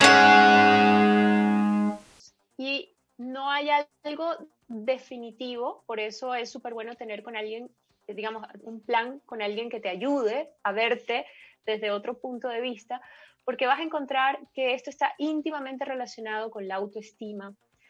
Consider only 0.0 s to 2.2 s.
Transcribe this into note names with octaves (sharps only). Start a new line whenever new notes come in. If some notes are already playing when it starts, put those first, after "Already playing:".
G#3 C#4 D#4 F#5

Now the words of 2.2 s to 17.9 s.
y no hay algo definitivo, por eso es súper bueno tener con alguien, digamos, un plan con alguien que te ayude a verte desde otro punto de vista, porque vas a encontrar que esto está íntimamente relacionado con la autoestima,